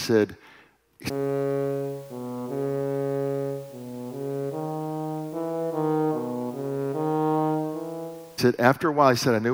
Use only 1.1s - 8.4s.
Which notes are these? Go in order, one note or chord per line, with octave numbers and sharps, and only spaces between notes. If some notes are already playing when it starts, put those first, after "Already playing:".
Already playing: C#3
B2
C#3
B2
C#3
D#3
E3
D#3
B2
C#3
D#3
E3